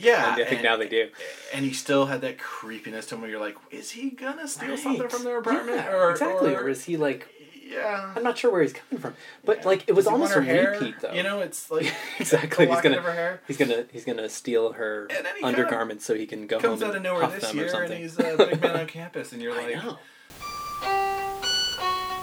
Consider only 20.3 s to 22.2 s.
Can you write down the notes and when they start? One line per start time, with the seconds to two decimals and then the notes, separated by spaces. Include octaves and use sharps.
20.41 D6
20.81 G4
21.43 F#6
21.80 F#4